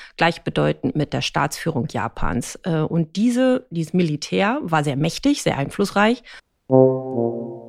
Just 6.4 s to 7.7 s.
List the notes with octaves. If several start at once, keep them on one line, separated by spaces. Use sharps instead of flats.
C3
A#2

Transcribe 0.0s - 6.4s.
gleichbedeutend mit der Staatsführung Japans. Äh, und diese, dieses Militär war sehr mächtig, sehr einflussreich